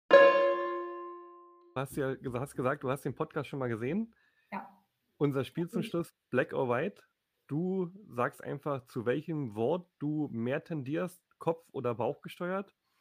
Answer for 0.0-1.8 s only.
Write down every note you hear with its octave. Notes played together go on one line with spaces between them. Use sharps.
F4 C#5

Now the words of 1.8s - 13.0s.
hast ja hast gesagt, du hast den Podcast schon mal gesehen. Ja. Unser Spiel zum Schluss, Black or White. Du sagst einfach, zu welchem Wort du mehr tendierst, Kopf- oder Bauch gesteuert.